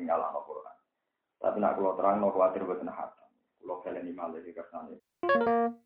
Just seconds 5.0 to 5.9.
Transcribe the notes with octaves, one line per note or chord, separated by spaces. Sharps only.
F4
C#5
A#3
A#4
A#3